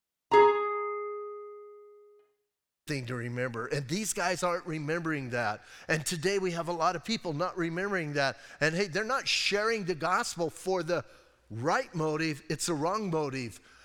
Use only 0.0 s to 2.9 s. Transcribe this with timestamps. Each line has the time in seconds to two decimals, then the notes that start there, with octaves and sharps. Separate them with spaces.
0.31 G#4 A#5